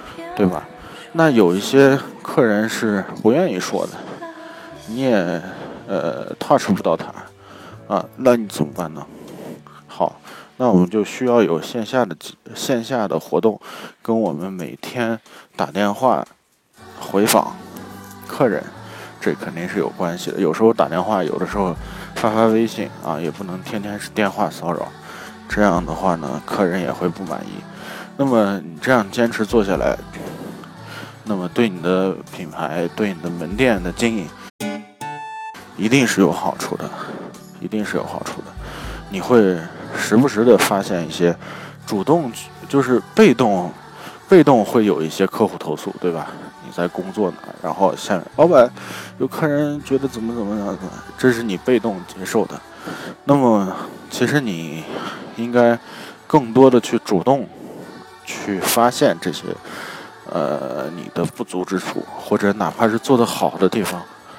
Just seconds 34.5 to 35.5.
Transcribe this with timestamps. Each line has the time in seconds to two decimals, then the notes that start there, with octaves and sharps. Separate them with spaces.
34.60 G#3 B3 D4 G#4
35.01 D3 A5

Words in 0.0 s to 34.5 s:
对吧？那有一些客人是不愿意说的，你也 呃 touch 不到他 啊，那你怎么办呢？好，那我们就需要有线下的线下的活动，跟我们每天打电话回访客人，这肯定是有关系的。有时候打电话，有的时候。发发微信啊，也不能天天是电话骚扰，这样的话呢，客人也会不满意。那么你这样坚持做下来，那么对你的品牌、对你的门店的经营，